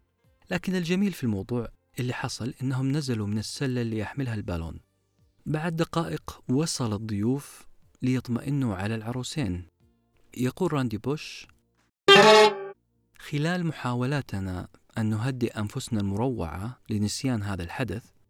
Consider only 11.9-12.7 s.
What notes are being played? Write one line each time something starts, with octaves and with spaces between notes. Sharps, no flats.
G4
G3
G#3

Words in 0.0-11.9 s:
لكن الجميل في الموضوع اللي حصل إنهم نزلوا من السلة اللي يحملها البالون. بعد دقائق وصل الضيوف ليطمئنوا على العروسين. يقول راندي بوش